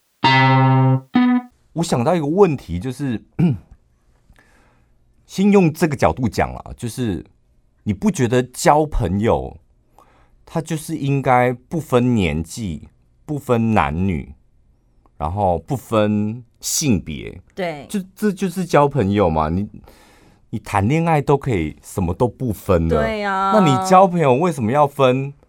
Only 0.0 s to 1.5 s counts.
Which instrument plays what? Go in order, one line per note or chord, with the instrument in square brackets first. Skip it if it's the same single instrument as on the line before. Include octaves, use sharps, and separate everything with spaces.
[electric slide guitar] C3 A#5
B3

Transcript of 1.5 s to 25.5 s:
我想到一个问题，就是先用这个角度讲了，就是你不觉得交朋友，他就是应该不分年纪、不分男女，然后不分性别，对，就这就是交朋友嘛？你。你谈恋爱都可以什么都不分的，对呀。那你交朋友为什么要分？